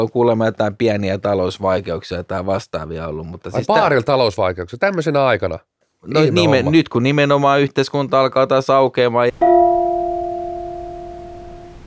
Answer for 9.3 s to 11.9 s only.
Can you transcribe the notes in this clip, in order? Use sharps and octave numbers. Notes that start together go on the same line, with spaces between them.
F4 E5 F5